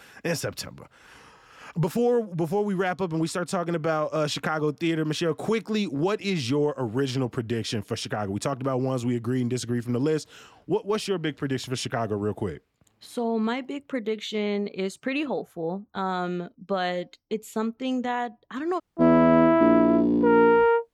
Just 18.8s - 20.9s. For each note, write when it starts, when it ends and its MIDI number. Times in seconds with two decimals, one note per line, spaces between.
19.00 19.53 40
19.00 20.04 64
19.61 20.59 34
20.23 20.78 70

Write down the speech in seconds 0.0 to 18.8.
In September. Before before we wrap up and we start talking about uh, Chicago theater, Michelle, quickly, what is your original prediction for Chicago? We talked about ones we agree and disagree from the list. What, what's your big prediction for Chicago, real quick? So my big prediction is pretty hopeful, um, but it's something that I don't know.